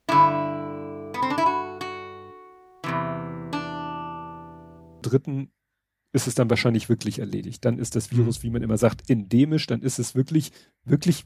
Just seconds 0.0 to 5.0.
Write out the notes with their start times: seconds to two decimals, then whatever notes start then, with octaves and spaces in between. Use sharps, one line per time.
0.09 G2 D3 E4
1.14 B3
1.22 C4
1.30 D4
1.38 E4
1.46 F#4
1.81 F#4
2.84 E2 C3 E3
3.53 D4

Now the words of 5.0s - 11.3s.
dritten ist es dann wahrscheinlich wirklich erledigt. Dann ist das Virus, mhm. wie man immer sagt, endemisch, dann ist es wirklich, wirklich